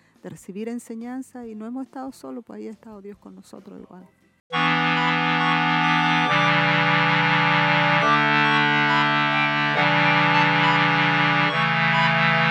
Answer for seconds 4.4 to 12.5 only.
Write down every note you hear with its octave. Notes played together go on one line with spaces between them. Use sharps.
E3 B3 D4 C#6
B5
C#6
D6
C#3 E3 G3 D4
D3 A3 D4 D6
C#6
B5
G5
C#3 E3 G3 D4 F#5
G5
A5
B5
C#3 E3 A3 C#6
B5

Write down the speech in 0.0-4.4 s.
de recibir enseñanza y no hemos estado solos, pues ahí ha estado Dios con nosotros igual.